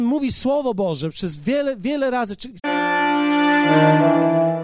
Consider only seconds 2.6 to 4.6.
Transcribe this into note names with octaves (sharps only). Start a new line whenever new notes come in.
F3 D4
D#3
E3